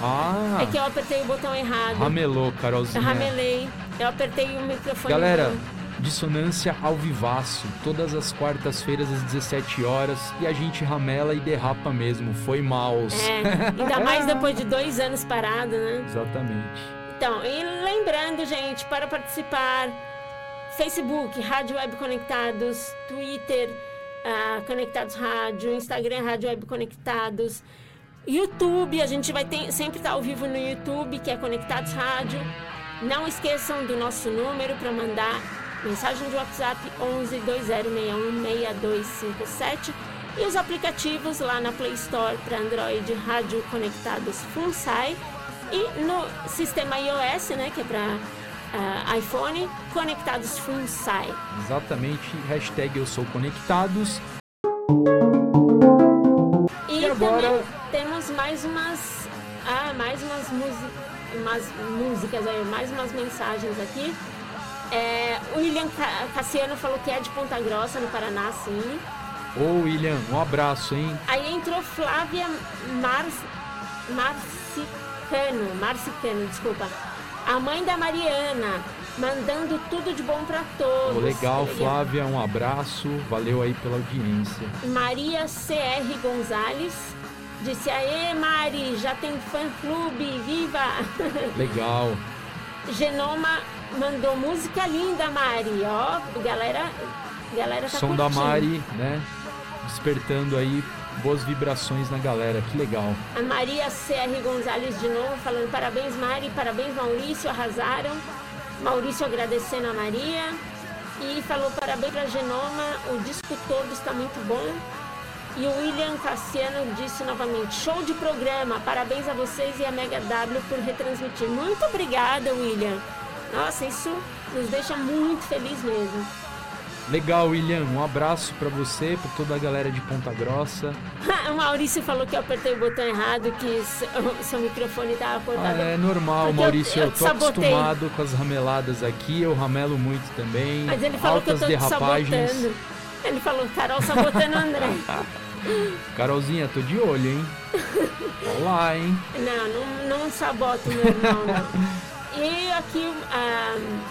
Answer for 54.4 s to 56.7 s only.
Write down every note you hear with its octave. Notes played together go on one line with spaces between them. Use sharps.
G#4
D3
C#5
A#3
C#4
D3
A#3
C4
E4
C4
E3
F3